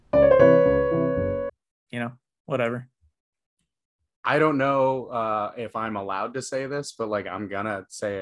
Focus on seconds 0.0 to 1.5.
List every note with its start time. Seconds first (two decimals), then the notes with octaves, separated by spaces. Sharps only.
0.13 C#2 D5
0.22 C#5
0.31 C5
0.39 C3 E3 B4 C#5
0.65 C#2
0.91 C3 E3
1.16 F#1